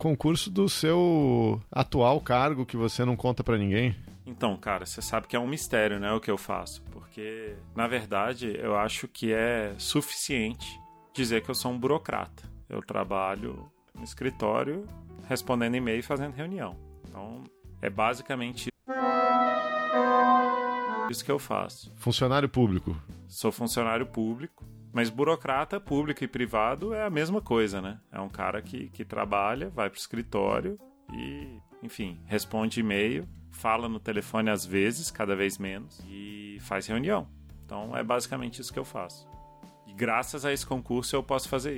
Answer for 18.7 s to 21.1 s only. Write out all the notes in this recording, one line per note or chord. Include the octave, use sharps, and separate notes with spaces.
C4
B3 E5
D#5
B3 C5
B4
A3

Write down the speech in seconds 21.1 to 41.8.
isso que eu faço. Funcionário público. Sou funcionário público, mas burocrata, público e privado é a mesma coisa, né? É um cara que, que trabalha, vai pro escritório e, enfim, responde e-mail, fala no telefone às vezes, cada vez menos, e faz reunião. Então é basicamente isso que eu faço. E graças a esse concurso eu posso fazer